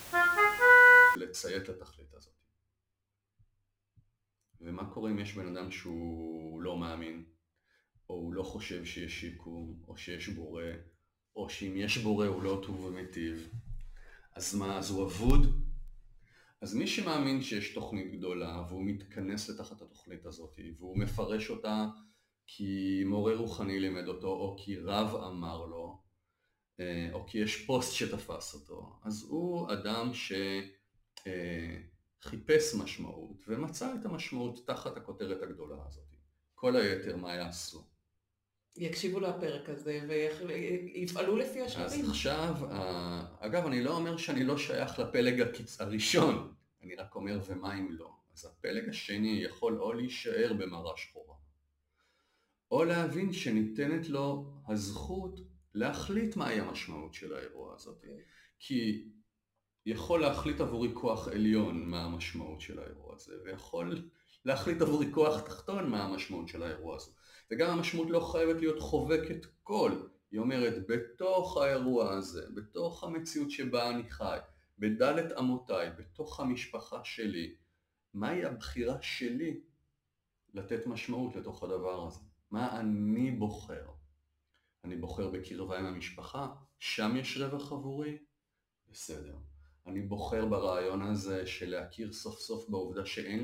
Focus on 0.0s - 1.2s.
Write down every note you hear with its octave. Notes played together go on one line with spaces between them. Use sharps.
F4
G#4
B4